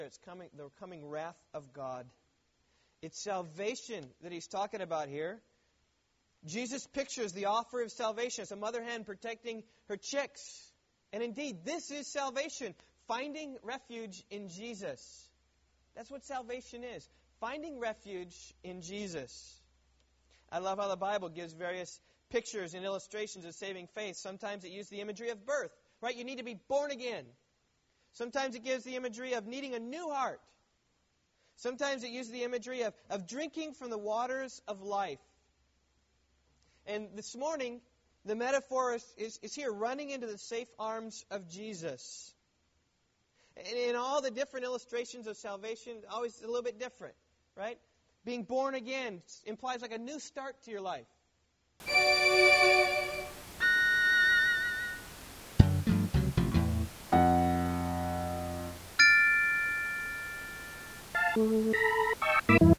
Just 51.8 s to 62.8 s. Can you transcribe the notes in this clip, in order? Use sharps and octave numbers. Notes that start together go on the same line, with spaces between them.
F#4 D5 D7
F#6 A#6
F#2 D3
G2 F3 A3
C#2 C3 F#3
A1 C3 F3
E2 A2 E3
F2 F#5
F6 A6 D7
F5 A5
A3
A4 A#5 B5
D#5 G5 A5 C#6 E6
G#2 A#3 E4 B5 D6 E6
E2 G2 E3 E4